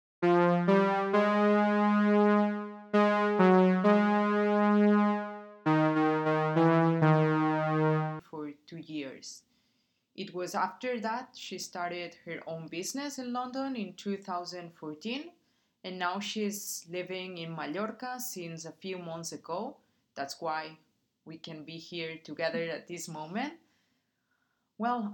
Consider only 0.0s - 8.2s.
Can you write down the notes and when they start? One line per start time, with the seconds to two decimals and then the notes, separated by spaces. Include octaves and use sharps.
0.22 F3
0.67 G3
1.13 G#3
2.93 G#3
3.39 F#3
3.84 G#3
5.66 D#3
5.96 D#3
6.26 D#3
6.56 E3
7.01 D#3